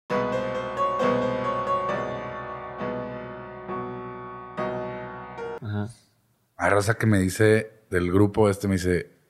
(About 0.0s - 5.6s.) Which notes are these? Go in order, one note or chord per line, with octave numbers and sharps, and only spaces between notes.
C2 B2 G#3 B3 B4
C5
C5
C#5
C2 B2 G#3 B3 C5
C5
C#5
C#5
C2 B2 G#3 B3 D5
C2 B2 G#3 B3
C2 B2 F#3
C2 B2 F#3 D#5
A#4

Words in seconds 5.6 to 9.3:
Ajá. Hay raza que me dice del grupo este, me dice,